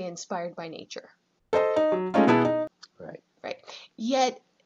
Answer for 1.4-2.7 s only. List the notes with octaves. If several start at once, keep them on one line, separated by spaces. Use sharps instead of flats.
A4 C5 D#5 A5
D#4
F#3
G#3 A3 C#4 D#4 F4
B2 B3 E4 G#4 A5
D#4